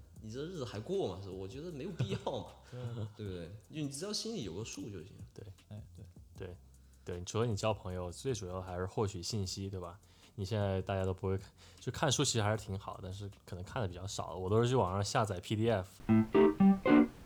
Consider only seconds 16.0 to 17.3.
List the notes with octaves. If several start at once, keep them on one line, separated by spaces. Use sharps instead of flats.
A2
A3 D#4 G4
G3
A#3 D4 F#4 C5